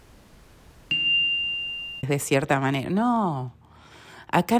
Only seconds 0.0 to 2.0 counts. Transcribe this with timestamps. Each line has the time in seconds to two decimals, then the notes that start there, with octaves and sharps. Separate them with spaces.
0.91 F7